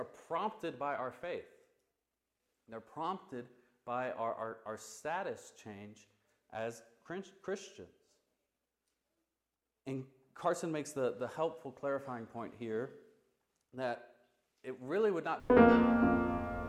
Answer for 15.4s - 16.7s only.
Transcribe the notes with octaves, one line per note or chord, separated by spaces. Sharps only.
B3
F2 A#3
F2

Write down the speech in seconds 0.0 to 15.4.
prompted by our faith, they're prompted by our, our, our status change as Christians. And Carson makes the, the helpful clarifying point here that it really would not